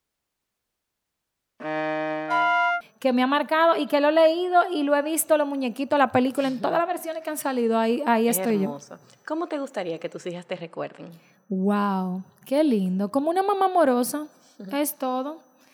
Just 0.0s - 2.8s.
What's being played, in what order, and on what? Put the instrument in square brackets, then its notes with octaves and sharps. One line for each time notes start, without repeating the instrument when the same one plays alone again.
[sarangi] D#3
[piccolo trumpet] F5 [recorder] B5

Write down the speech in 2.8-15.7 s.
que me ha marcado y que lo he leído y lo he visto, los muñequitos, la película, en todas las versiones que han salido, ahí, ahí estoy hermoso. yo. ¿Cómo te gustaría que tus hijas te recuerden? Wow, qué lindo. Como una mamá amorosa, es todo.